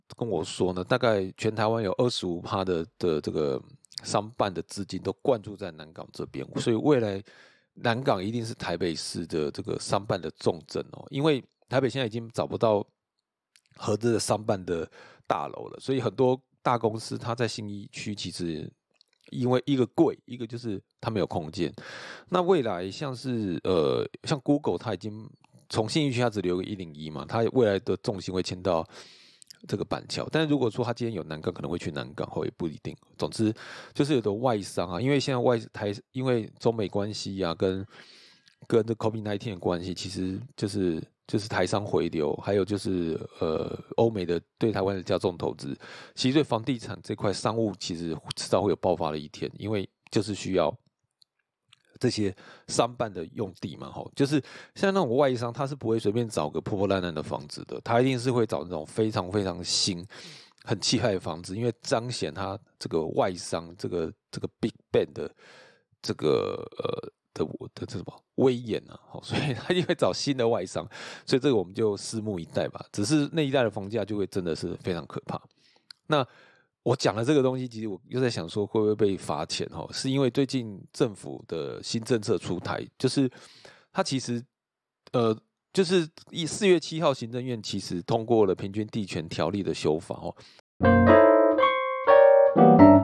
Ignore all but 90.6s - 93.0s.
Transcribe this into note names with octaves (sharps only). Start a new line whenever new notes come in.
B1 F#2 A#3 C5
D#4 E4 A4 C5 C#5 D#5
C5 C6 C#6
A#4 C#5 D5 G5
E3 F#3 G3 A#3 B3 G4
G#1 G2 C#4 D4 E5 A#5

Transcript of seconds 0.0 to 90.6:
跟我说呢，大概全台湾有二十五趴的的这个商办的资金都灌注在南港这边，所以未来南港一定是台北市的这个商办的重镇哦。因为台北现在已经找不到合资的商办的大楼了，所以很多大公司它在新一区其实。因为一个贵，一个就是它没有空间。那未来像是呃，像 Google，它已经 从信义区它只留个一零一嘛，它未来的重心会迁到这个板桥。但是如果说它今天有南港，可能会去南港，或也不一定。总之就是有的外商啊，因为现在外台，因为中美关系啊，跟 跟这 COVID nineteen 的关系，其实就是。就是台商回流，还有就是呃，欧美的对台湾的加重投资，其实对房地产这块商务，其实迟早会有爆发的一天，因为就是需要这些商办的用地嘛，吼，就是像那种外商，他是不会随便找个破破烂烂的房子的，他一定是会找那种非常非常新、很气派的房子，因为彰显他这个外商这个这个 Big Bang 的 这个呃。的我的这什么威严啊，好， 所以他就会找新的外商，所以这个我们就拭目以待吧。只是那一代的房价就会真的是非常可怕。那我讲了这个东西，其实我又在想说会不会被罚钱哈？是因为最近政府的新政策出台，就是他其实呃，就是以四月七号行政院其实通过了平均地权条例的修法哦，